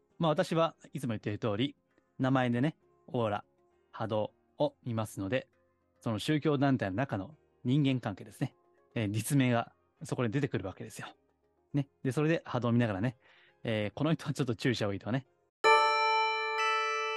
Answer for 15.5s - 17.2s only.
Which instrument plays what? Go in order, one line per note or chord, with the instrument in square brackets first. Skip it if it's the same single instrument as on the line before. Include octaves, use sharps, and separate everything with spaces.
[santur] A4 D5 [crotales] E6 A6 D7
[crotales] E6 B6 E7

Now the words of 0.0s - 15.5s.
まあ私はいつも言っている通り、名前でね、オーラ、波動を見ますので、その宗教団体の中の人間関係ですね、えー実名がそこで出てくるわけですよ。ね。で、それで波動を見ながらね、えーこの人はちょっと注意した方がいいとかね。